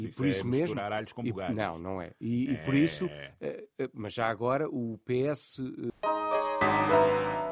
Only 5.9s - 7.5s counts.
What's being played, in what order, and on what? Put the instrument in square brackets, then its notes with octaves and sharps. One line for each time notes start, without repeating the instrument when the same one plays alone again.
[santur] G#3 D#4 [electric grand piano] D#5
[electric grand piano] G#4 D#5 D6 [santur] C#5
[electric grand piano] G#1 G#2 [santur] F#3 D4 D#5 [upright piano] B6
[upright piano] B4 E5 A#5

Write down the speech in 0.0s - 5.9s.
E, isso por isso é mesmo, alhos com bugalhos. Não, não é. E, é. e por isso, uh, mas já agora o PS